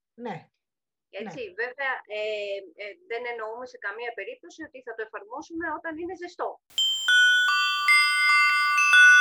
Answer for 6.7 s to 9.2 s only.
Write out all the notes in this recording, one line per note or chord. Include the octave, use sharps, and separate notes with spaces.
G7
F#6
D6
C7
D6
C7
E7
F#6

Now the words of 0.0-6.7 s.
Ναι. Έτσι, ναι. βέβαια, ε, ε, δεν εννοούμε σε καμία περίπτωση ότι θα το εφαρμόσουμε όταν είναι ζεστό.